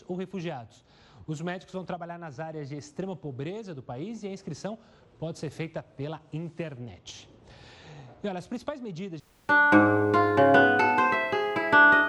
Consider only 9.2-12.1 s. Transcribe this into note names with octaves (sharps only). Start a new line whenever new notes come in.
D4
G#2
F4
C#3
B3
A4
C5
E5
G#4
E4
D4
D#5